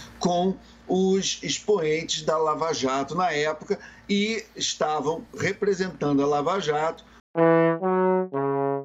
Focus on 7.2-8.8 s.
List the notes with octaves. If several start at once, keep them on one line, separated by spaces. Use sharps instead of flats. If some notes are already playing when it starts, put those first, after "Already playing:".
E3
F#3
C#3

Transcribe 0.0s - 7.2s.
com os expoentes da Lava Jato na época e estavam representando a Lava Jato